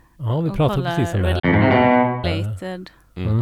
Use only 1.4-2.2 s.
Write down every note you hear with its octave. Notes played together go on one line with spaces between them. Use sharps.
F2
G#2
C3
B2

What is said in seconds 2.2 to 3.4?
related Mm.